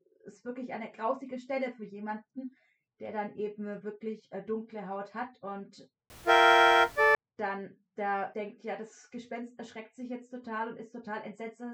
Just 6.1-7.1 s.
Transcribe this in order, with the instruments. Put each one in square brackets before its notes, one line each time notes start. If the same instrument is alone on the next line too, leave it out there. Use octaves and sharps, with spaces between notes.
[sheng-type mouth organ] F4 A#4 E5 G5
A4 D5